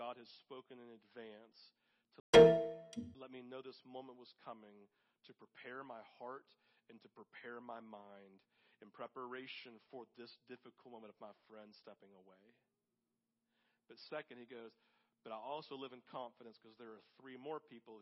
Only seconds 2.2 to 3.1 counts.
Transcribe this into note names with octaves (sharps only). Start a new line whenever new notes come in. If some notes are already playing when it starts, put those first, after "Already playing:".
E3 A3 A#3 A#4 D5